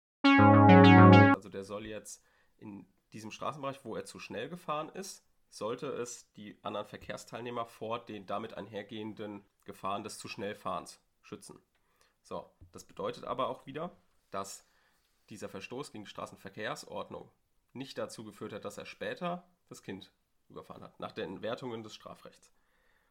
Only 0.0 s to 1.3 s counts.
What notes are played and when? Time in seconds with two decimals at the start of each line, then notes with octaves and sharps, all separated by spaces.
0.24 C#4
0.38 G#2
0.53 G#2
0.68 F#3
0.83 C#4
0.97 G#2
1.12 C#4